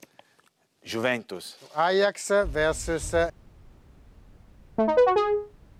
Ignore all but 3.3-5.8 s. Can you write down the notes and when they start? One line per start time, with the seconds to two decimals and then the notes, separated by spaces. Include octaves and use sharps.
4.78 A3
4.88 D#4
4.97 B4
5.06 F#4
5.16 G#4